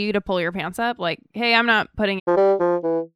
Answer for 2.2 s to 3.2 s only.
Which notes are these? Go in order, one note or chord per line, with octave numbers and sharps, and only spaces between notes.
F3
G3
F3
E3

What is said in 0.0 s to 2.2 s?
you to pull your pants up? Like, hey, I'm not putting